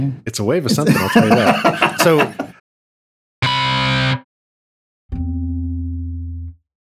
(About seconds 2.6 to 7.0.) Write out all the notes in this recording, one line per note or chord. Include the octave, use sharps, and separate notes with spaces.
C3 B5
E2 C4